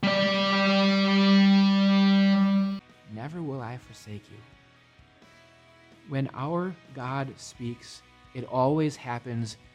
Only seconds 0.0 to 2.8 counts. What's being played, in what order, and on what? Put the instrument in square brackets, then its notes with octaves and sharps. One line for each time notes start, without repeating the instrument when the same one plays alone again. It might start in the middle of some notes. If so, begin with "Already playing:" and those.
[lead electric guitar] G3 D5